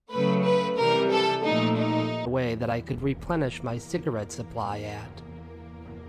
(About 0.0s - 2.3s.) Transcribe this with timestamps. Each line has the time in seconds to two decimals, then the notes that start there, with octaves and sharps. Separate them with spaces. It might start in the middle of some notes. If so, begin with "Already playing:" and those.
0.10 C#3 F#3 A3 B4
0.44 B4
0.77 C3 E3 G3 A#4
1.11 A4
1.44 A#2 F3 A3 D#4
1.77 D#4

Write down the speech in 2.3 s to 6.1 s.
way that I could replenish my cigarette supply at.